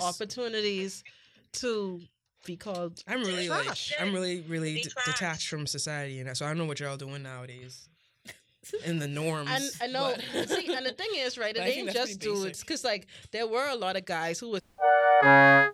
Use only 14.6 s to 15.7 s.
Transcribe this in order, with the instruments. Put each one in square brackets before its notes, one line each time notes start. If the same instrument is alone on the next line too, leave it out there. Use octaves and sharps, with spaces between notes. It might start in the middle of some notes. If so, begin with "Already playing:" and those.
[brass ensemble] A#4 D5 F#5
[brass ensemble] C#3 [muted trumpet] G#4